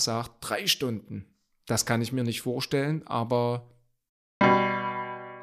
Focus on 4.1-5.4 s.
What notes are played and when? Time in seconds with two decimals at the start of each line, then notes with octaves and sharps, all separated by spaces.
4.41 B2 G3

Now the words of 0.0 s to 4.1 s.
sagt, drei Stunden. Das kann ich mir nicht vorstellen, aber.